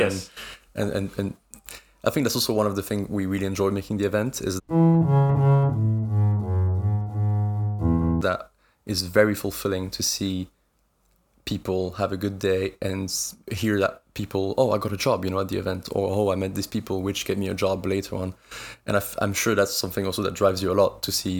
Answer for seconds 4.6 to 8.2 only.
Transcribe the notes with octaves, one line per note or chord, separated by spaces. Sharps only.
E3
C#3
C#3
A2
G#2
F#2
G#2
G#2
E2